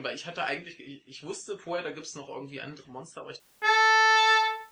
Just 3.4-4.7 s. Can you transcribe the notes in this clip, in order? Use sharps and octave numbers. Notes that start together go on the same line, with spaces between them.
A4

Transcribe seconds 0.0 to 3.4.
weil ich hatte eigentlich, ich, ich wusste vorher, da gibt's noch irgendwie andere Monster, aber ich